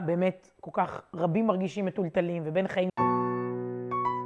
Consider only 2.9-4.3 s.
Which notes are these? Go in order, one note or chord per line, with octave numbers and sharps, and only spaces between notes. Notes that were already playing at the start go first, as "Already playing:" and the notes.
B2 F#3 B3 A5 C#6
C#6
B5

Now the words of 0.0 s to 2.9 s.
באמת כל כך רבים מרגישים מטולטלים ובין חיים